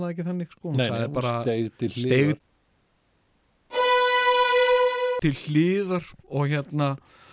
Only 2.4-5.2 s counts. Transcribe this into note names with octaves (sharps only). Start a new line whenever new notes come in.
B4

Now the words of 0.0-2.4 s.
það ekki þannig sko. hún Nei, sagði hún bara steig